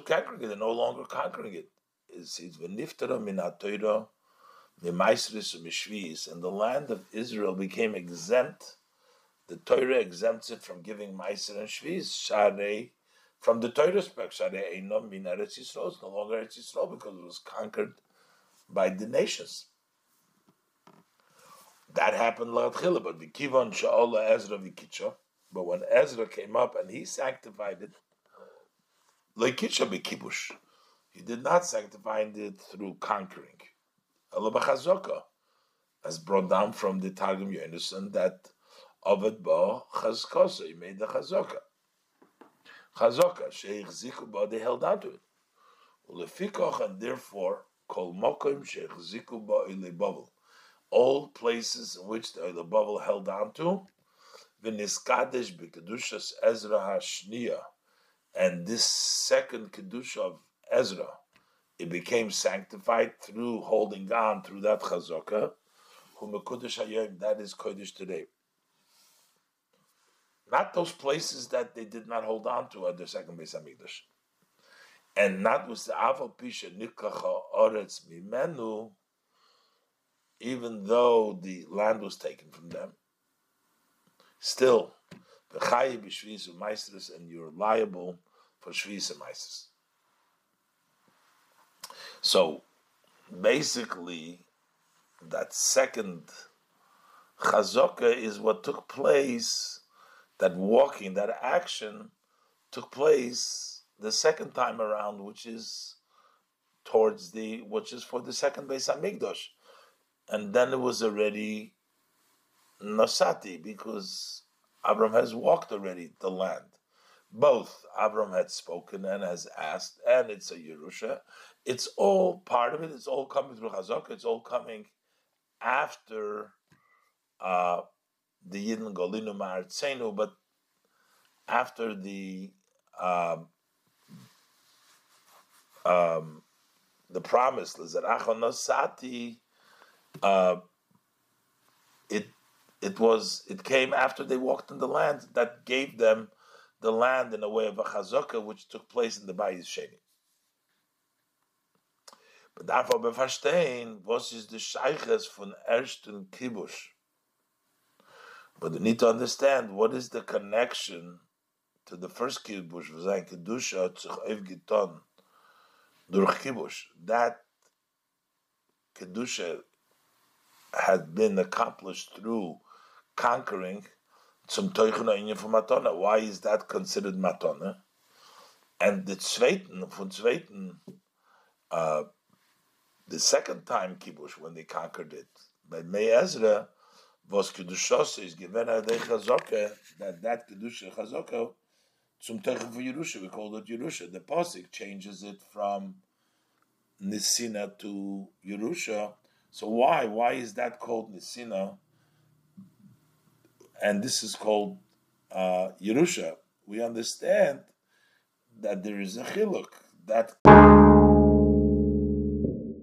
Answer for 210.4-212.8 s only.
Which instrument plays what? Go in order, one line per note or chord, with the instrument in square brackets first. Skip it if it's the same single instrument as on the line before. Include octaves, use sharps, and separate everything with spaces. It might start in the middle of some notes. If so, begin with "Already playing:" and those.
[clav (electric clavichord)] D2 G#3